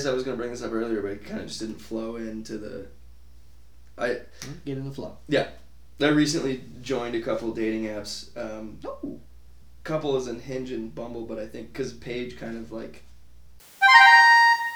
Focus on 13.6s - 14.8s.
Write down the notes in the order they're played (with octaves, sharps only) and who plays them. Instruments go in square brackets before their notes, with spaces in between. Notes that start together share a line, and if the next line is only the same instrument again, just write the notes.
[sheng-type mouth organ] G5
C6
A#5
G5
A#5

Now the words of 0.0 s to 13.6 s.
I was gonna bring this up earlier, but it kind of just didn't flow into the. I get in the flow. Yeah, I recently joined a couple dating apps. Um, Oh, couple is in Hinge and Bumble, but I think because Paige kind of like,